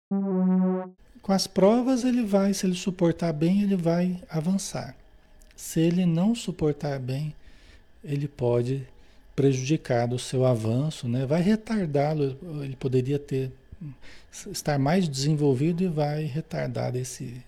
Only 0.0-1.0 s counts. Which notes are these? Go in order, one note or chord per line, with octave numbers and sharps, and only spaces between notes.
G3
G3
F#3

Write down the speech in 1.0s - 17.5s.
com as provas, ele vai, se ele suportar bem, ele vai avançar. Se ele não suportar bem, ele pode prejudicar o seu avanço, né? vai retardá-lo, ele poderia ter estar mais desenvolvido e vai retardar esse,